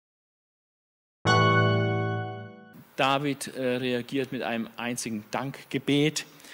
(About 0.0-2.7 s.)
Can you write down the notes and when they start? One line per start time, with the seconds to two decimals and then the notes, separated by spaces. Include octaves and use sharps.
1.25 A2 E3 G3 F#5 C#6 F#6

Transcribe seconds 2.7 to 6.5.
David äh, reagiert mit einem einzigen Dankgebet.